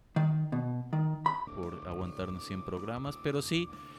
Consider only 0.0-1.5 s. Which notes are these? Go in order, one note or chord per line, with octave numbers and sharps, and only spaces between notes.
D#3
B2
D#3
B5